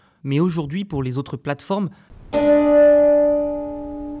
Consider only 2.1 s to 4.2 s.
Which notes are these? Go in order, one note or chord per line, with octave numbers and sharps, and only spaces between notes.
G#3 D4 G#4